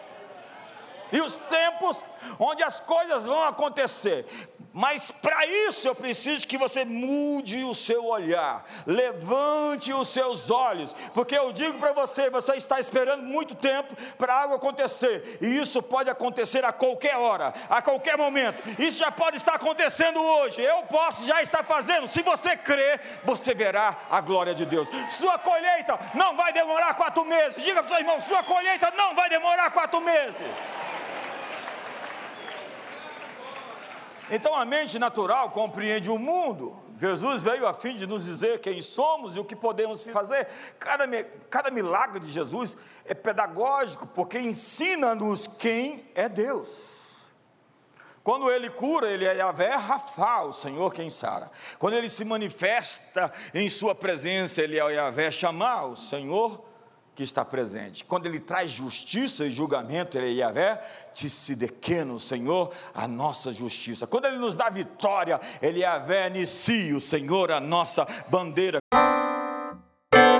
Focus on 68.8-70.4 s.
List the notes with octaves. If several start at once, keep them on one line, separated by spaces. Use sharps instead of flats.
B3 C4 D4
B3 D4 A4 C5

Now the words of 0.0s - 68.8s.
e os tempos onde as coisas vão acontecer. Mas para isso eu preciso que você mude o seu olhar, levante os seus olhos, porque eu digo para você: você está esperando muito tempo para algo acontecer, e isso pode acontecer a qualquer hora, a qualquer momento. Isso já pode estar acontecendo hoje, eu posso já estar fazendo. Se você crer, você verá a glória de Deus. Sua colheita não vai demorar quatro meses. Diga para o seu irmão: sua colheita não vai demorar quatro meses. Então a mente natural compreende o mundo. Jesus veio a fim de nos dizer quem somos e o que podemos fazer. Cada, cada milagre de Jesus é pedagógico, porque ensina-nos quem é Deus. Quando ele cura, ele é Yahvé Rafa, o Senhor quem sara. Quando ele se manifesta em sua presença, ele é Yahvé Chamar, o Senhor que está presente. Quando ele traz justiça e julgamento, ele é Yahvé, Tissidequeno, Senhor, a nossa justiça. Quando ele nos dá vitória, ele é Yahvé, Nissi, o Senhor, a nossa bandeira.